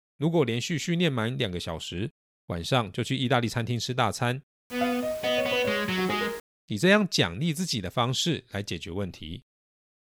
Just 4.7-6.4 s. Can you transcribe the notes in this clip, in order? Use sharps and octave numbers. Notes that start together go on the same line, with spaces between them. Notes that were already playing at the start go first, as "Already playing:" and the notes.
Already playing: B3
F5
D#5
B3 D#5
C#5
B3
B4
G#3 C#5
F#3
F#4
G#3 G#4
A#4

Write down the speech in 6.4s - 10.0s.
以这样奖励自己的方式来解决问题。